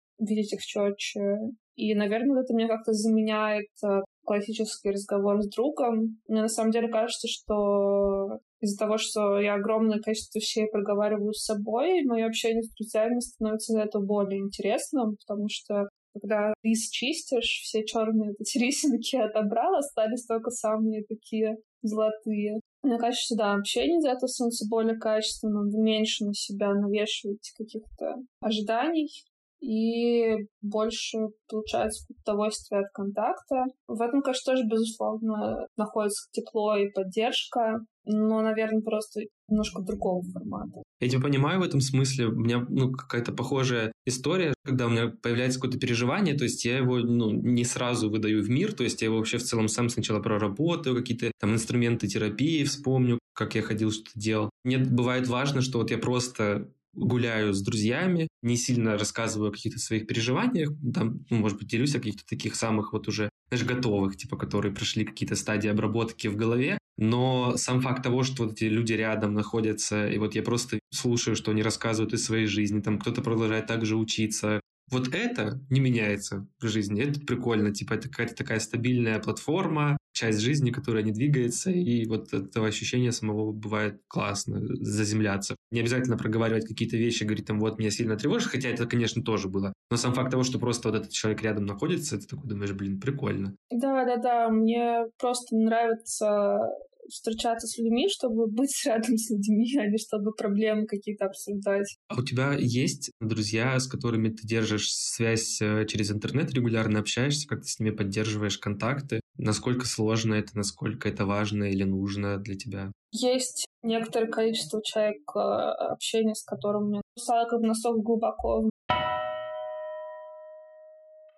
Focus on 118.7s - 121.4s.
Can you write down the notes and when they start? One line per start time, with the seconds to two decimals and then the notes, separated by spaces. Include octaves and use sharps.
118.90 D#5 F#5 B5 E6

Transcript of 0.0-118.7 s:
видеть их четче. И, наверное, это мне как-то заменяет э, классический разговор с другом. Мне на самом деле кажется, что из-за того, что я огромное количество вещей проговариваю с собой, мое общение с друзьями становится из-за этого более интересным, потому что когда рис чистишь, все черные эти рисинки отобрал, остались только самые такие золотые. Мне кажется, да, общение из-за этого становится более качественным, меньше на себя навешивать каких-то ожиданий и больше получается удовольствие от контакта. В этом, конечно, тоже, безусловно, находится тепло и поддержка, но, наверное, просто немножко другого формата. Я тебя понимаю в этом смысле. У меня ну, какая-то похожая история, когда у меня появляется какое-то переживание, то есть я его ну, не сразу выдаю в мир, то есть я его вообще в целом сам сначала проработаю, какие-то там инструменты терапии вспомню, как я ходил, что-то делал. Мне бывает важно, что вот я просто гуляю с друзьями, не сильно рассказываю о каких-то своих переживаниях, там, ну, может быть, делюсь о каких-то таких самых вот уже, знаешь, готовых, типа, которые прошли какие-то стадии обработки в голове, но сам факт того, что вот эти люди рядом находятся, и вот я просто слушаю, что они рассказывают из своей жизни, там кто-то продолжает также учиться, вот это не меняется в жизни. Это прикольно. Типа, это какая-то такая стабильная платформа, часть жизни, которая не двигается, и вот этого ощущения самого бывает классно заземляться. Не обязательно проговаривать какие-то вещи, говорить там, вот, меня сильно тревожит, хотя это, конечно, тоже было. Но сам факт того, что просто вот этот человек рядом находится, ты такой думаешь, блин, прикольно. Да-да-да, мне просто нравится встречаться с людьми, чтобы быть рядом с людьми, а не чтобы проблемы какие-то обсуждать. А у тебя есть друзья, с которыми ты держишь связь э, через интернет, регулярно общаешься, как ты с ними поддерживаешь контакты? Насколько сложно это, насколько это важно или нужно для тебя? Есть некоторое количество человек, э, общения с которым мне стало как бы настолько глубоко в